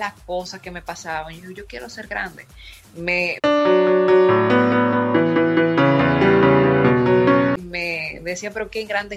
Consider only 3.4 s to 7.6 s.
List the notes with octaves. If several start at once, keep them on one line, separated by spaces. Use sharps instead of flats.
D4
F#3
F#3
F#3
A2
B3
B3
B3
E3
E3
E3
C#3
E2
G3
C#3
C#3
B2
F#3
C#4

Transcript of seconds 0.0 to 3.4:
las cosas que me pasaban. Yo, yo quiero ser grande. Me,